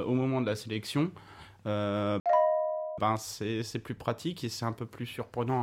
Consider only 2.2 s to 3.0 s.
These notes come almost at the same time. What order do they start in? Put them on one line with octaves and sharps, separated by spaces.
F5 D#5 B5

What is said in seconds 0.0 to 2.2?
au moment de la sélection. Euh,